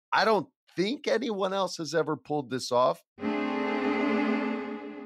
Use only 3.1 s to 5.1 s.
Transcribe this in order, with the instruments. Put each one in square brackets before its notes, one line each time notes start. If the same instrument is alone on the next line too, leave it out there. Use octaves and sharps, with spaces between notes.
[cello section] A3 C4 D4 G#4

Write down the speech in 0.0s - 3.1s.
I don't think anyone else has ever pulled this off.